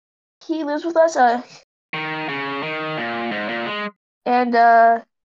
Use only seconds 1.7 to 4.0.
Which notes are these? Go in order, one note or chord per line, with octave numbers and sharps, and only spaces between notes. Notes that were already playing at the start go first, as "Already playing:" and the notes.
D#3
C#3
D#3
A#2
G#2
A#2
G#3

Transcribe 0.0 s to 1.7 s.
he lives with us. Uh,